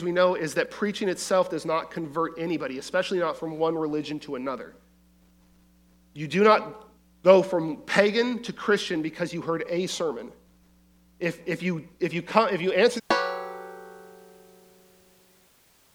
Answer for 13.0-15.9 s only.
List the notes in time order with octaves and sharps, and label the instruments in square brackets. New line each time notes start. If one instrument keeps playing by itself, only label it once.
[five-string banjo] F#3 G4 A4 B4 C#5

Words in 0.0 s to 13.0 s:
we know is that preaching itself does not convert anybody, especially not from one religion to another. You do not go from pagan to Christian because you heard a sermon. If, if, you, if, you come, if you answer